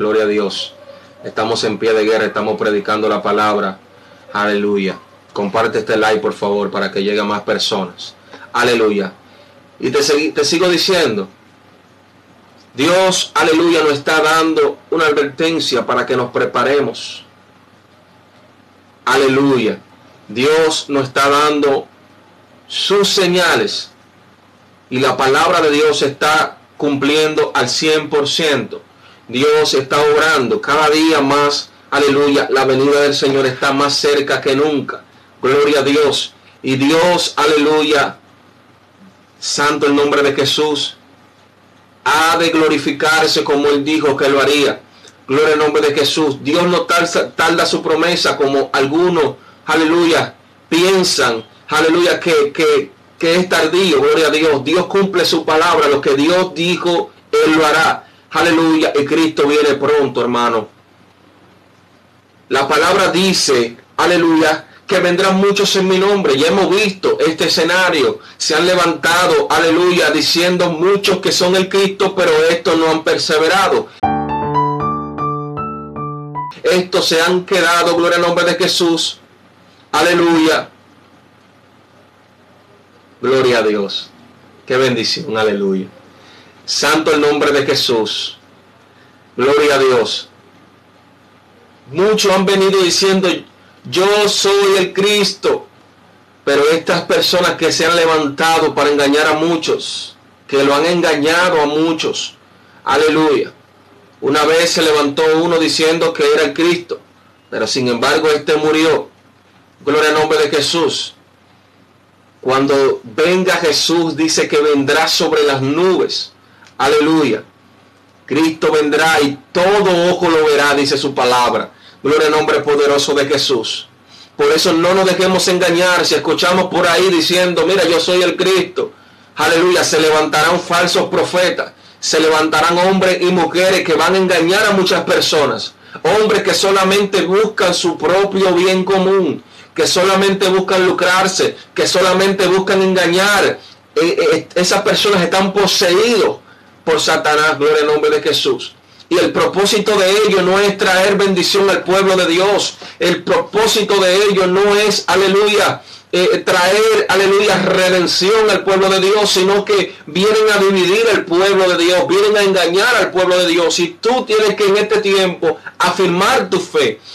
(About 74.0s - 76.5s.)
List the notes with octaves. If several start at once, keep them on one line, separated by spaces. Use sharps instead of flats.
D2 G5
A5
D3
B5
D2 D6
D3 D6
D2 E6
D3 D6
B5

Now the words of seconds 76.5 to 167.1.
Estos se han quedado, gloria al nombre de Jesús. Aleluya. Gloria a Dios. Qué bendición, aleluya. Santo el nombre de Jesús. Gloria a Dios. Muchos han venido diciendo, yo soy el Cristo. Pero estas personas que se han levantado para engañar a muchos, que lo han engañado a muchos, aleluya. Una vez se levantó uno diciendo que era el Cristo, pero sin embargo este murió. Gloria al nombre de Jesús. Cuando venga Jesús dice que vendrá sobre las nubes. Aleluya. Cristo vendrá y todo ojo lo verá, dice su palabra. Gloria al nombre poderoso de Jesús. Por eso no nos dejemos engañar. Si escuchamos por ahí diciendo, mira, yo soy el Cristo. Aleluya, se levantarán falsos profetas. Se levantarán hombres y mujeres que van a engañar a muchas personas. Hombres que solamente buscan su propio bien común. Que solamente buscan lucrarse. Que solamente buscan engañar. Eh, eh, esas personas están poseídos por Satanás. Gloria al nombre de Jesús. Y el propósito de ello no es traer bendición al pueblo de Dios. El propósito de ello no es, aleluya, eh, traer, aleluya, redención al pueblo de Dios, sino que vienen a dividir el pueblo de Dios, vienen a engañar al pueblo de Dios. Y tú tienes que en este tiempo afirmar tu fe.